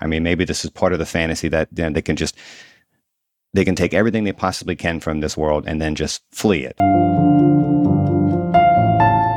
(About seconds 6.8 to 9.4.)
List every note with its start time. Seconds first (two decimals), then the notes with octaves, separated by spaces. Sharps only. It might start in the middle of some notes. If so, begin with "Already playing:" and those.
Already playing: G2 F5
6.94 F3
7.17 D3
7.40 F3
7.63 D3
7.85 G2
8.09 F3
8.32 F3
8.54 F3 F5
8.77 A1
9.00 A1 A5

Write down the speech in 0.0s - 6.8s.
I mean, maybe this is part of the fantasy that you know, they can just they can take everything they possibly can from this world and then just flee it,